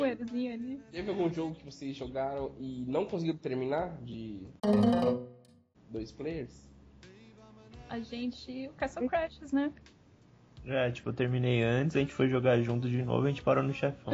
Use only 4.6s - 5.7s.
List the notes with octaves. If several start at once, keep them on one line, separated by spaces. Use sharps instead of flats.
G#3
G#2
A#3
F3
B2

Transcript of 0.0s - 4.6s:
ali. Teve algum jogo que vocês jogaram e não conseguiram terminar de